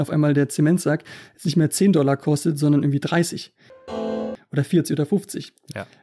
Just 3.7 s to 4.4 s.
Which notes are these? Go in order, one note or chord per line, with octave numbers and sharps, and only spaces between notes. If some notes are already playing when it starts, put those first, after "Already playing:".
Already playing: C5
E3 A3 C4 F#4 C5
C5
C#5